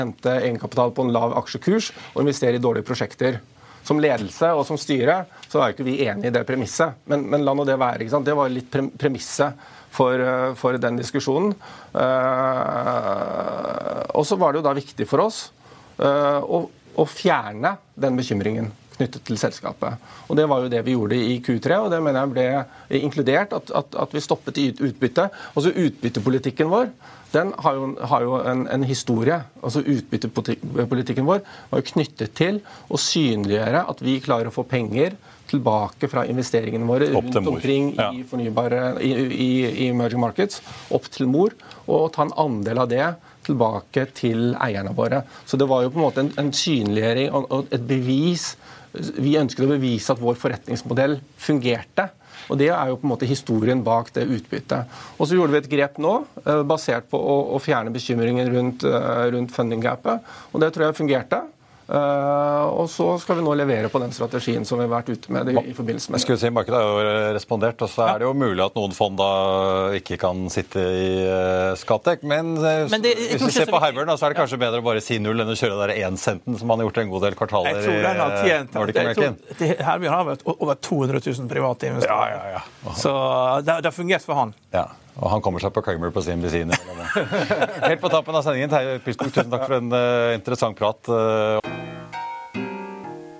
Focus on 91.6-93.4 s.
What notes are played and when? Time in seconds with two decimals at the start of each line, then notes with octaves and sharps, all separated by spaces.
91.64 A#1 E3 G#4 D#5 G5
92.13 C4 A#4 F#5 C#7
92.54 F#3 G3 A#3 C4 D4 G#4
93.03 D#3 F4 G#5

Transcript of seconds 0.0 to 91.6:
hente egenkapital på en lav aksjekurs og investere i dårlige prosjekter. Som ledelse og som styre så er ikke vi enig i det premisset. Men, men la nå det være. ikke sant? Det var litt premisset for, for, den diskusjonen. Uh, og så var det jo da viktig for oss uh, å, å fjerne den bekymringen knyttet til selskapet. Og Det var jo det vi gjorde i Q3, og det mener jeg ble inkludert at, at, at vi stoppet i utbytte. Altså Utbyttepolitikken vår den har jo, har jo en, en, historie. altså Utbyttepolitikken vår var jo knyttet til å synliggjøre at vi klarer å få penger tilbake fra investeringene våre rundt omkring ja. i fornybare i, i, i emerging markets, opp til mor, og ta en andel av det tilbake til eierne våre. Så det var jo på en måte en, en synliggjøring og et bevis vi ønsket å bevise at vår forretningsmodell fungerte. Og Det er jo på en måte historien bak det utbyttet. Og Så gjorde vi et grep nå, eh, basert på å, fjerne bekymringen rundt, eh, rundt funding-gapet. Og Det tror jeg fungerte. Uh, og så skal vi nå levere på den strategien som vi har vært ute med i, forbindelse med Skulle Si, markedet har jo respondert, og så er det jo mulig at noen fond da ikke kan sitte i uh, Skatek. Men, uh, men det, hvis vi ser på Herbjørn så er det kanskje bedre å bare si null enn å kjøre den én centen som han har gjort en god del kvartaler jeg tror den har tjent, Nordic American. Herbjørn har vært over 200 000 private investorer. Ja, ja, ja. Så det, det har fungert for han. Ja. Og han kommer seg på Kramer på sin bensin. Helt på tappen av sendingen, Terje Pilskog, tusen takk for en uh, interessant prat uh,